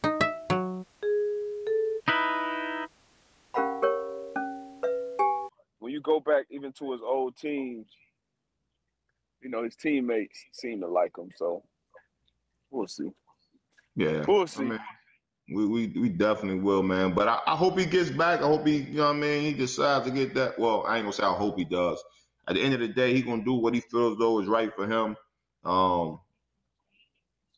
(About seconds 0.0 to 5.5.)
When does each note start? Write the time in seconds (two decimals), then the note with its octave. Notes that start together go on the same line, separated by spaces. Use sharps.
0.04 D#4
0.21 E5
0.50 F#3
1.03 G#4
1.67 A4
2.08 D#4 E4 B4
3.54 C#4 G4 A#4 F5 F#5 B5
3.82 G4 A#4 C#5
4.36 C#4
4.83 B4 E5
5.19 G4 G#5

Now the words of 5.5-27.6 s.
when you go back even to his old teams, you know, his teammates seem to like him. So we'll see. Yeah, we'll see. I mean, we, we we definitely will, man. But I, I, hope he gets back. I hope he, you know what I mean, he decides to get that. Well, I ain't gonna say I hope he does. At the end of the day, he gonna do what he feels though is right for him. Um